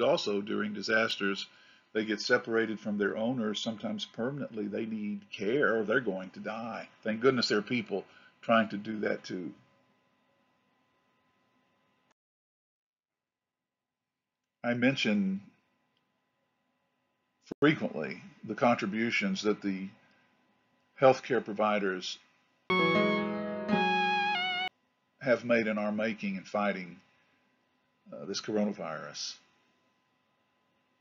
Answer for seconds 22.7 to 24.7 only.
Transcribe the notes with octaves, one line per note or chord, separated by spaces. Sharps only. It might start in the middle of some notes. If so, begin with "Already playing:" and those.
Already playing: F#3 C#6
E3
G#3
G#3
F#3 G#5
F#5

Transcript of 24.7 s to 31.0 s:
have made in our making and fighting uh, this coronavirus.